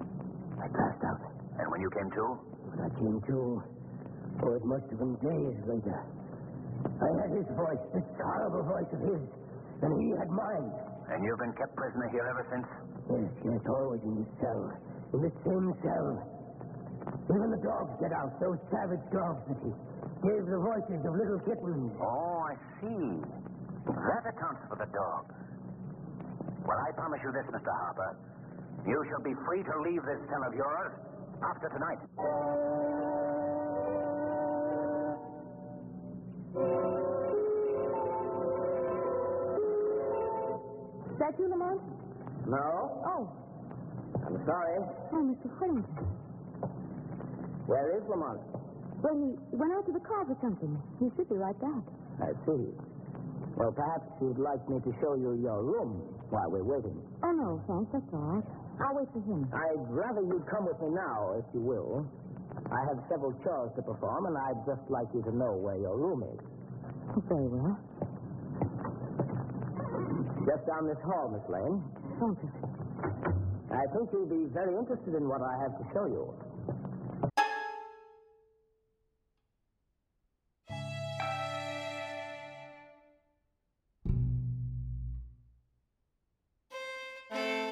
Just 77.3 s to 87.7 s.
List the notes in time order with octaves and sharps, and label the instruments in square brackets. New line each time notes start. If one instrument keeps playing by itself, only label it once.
[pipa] G#4 A4 G#5
[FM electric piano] G#2 C#3 G#5 [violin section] E5
[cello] D4 [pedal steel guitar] G5 E6
[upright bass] A#1 B2
[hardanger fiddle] C5
[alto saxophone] A3 [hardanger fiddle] C4 A4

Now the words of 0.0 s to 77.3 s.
I passed out. And when you came to? When I came to, oh, it must have been days later. I had his voice, this horrible voice of his, and he had mine. And you've been kept prisoner here ever since? Yes, yes, always in this cell. In this same cell. Even the dogs get out, those savage dogs that he gave the voices of little kittens. Oh, I see. That accounts for the dogs. Well, I promise you this, Mr. Harper. You shall be free to leave this cell of yours after tonight. Is that you, Lamont? No? Oh, I'm sorry. oh, Mr. Whittington. Where is Lamont? Well, he went out to the car for something. He should be right back. I see. Well, perhaps you'd like me to show you your room while we're waiting. Oh, no, thanks. That's all right. I'll wait for him. I'd rather you'd come with me now, if you will. I have several chores to perform, and I'd just like you to know where your room is. Very well. Just down this hall, Miss Lane. Thank you. I think you'll be very interested in what I have to show you.